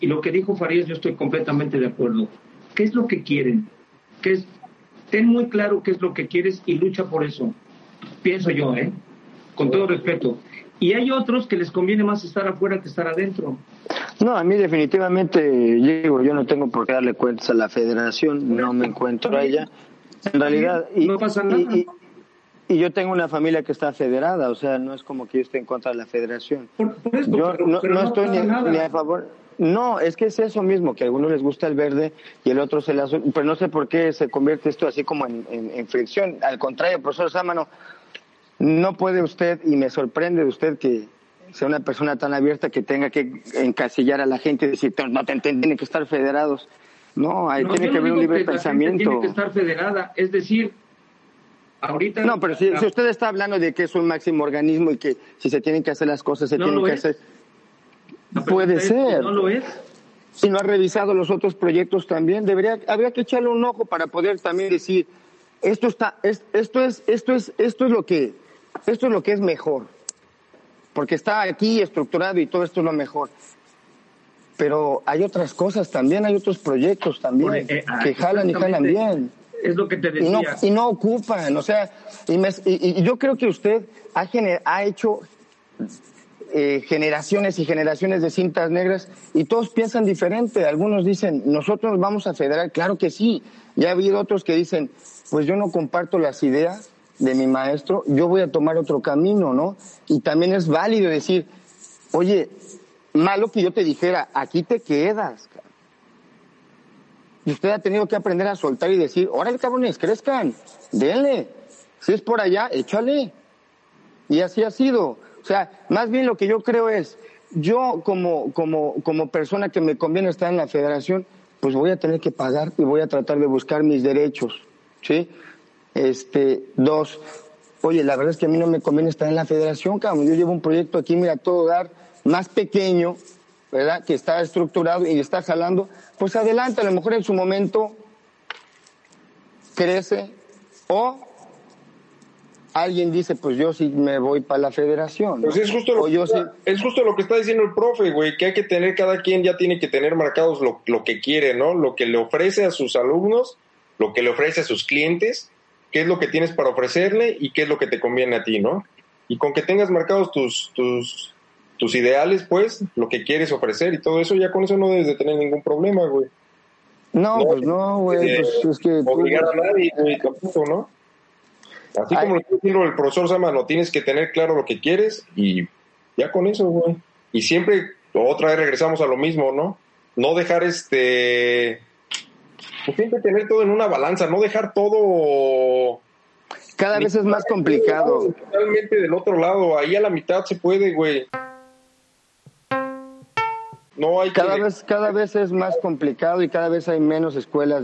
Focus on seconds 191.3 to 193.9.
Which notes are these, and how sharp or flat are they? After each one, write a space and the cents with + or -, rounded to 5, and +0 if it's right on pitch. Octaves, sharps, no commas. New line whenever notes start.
C4 -15
C4 +20
A4 +30